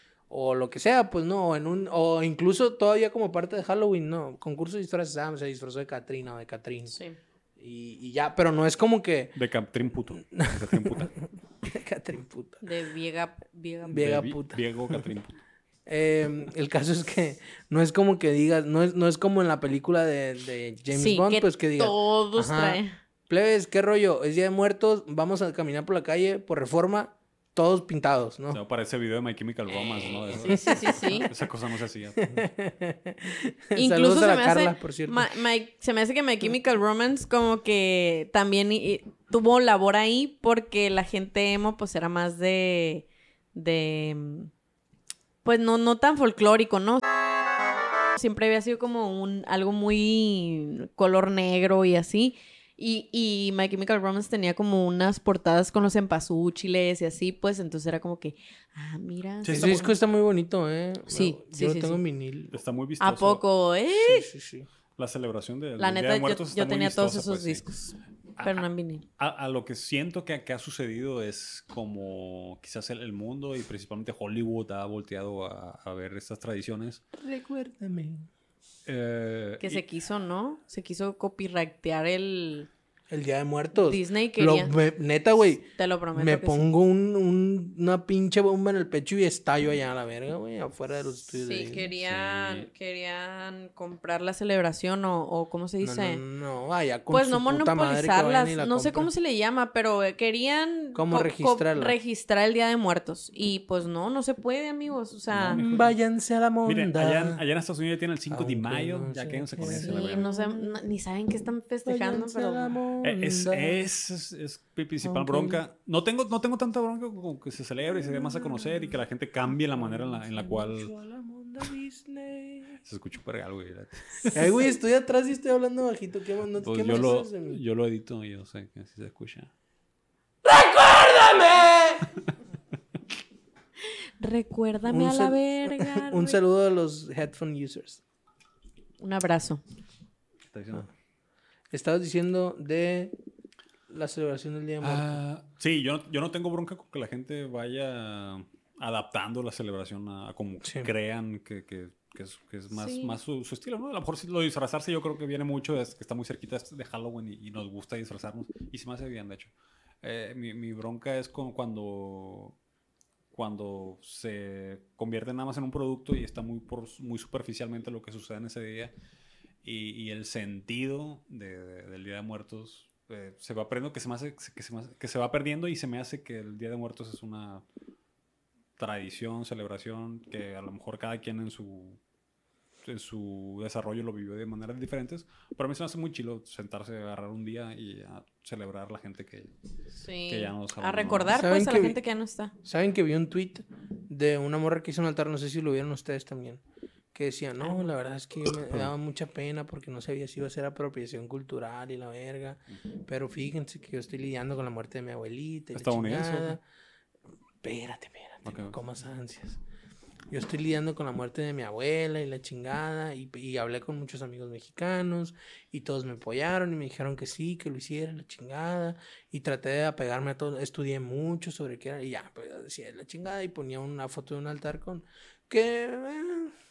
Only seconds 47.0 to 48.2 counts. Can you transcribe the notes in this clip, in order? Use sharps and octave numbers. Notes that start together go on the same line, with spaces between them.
C4 G#4 C#5 E5 A5 E6
C5 C#5 F#5
G#3 C4 G#4 F#5 B5 C#6
A#4 D5
E4 A4 C5 D5 E5